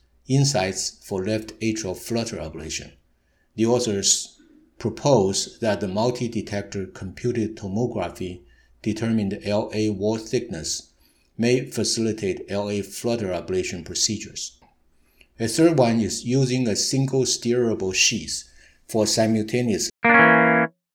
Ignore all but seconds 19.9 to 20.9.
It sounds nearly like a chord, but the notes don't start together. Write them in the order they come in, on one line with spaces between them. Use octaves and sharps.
A#3 D4 C#4 E3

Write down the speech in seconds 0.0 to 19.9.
insights for left atrial flutter ablation. The authors propose that the multi-detector computed tomography determined LA wall thickness may facilitate LA flutter ablation procedures. A third one is using a single steerable sheath for simultaneous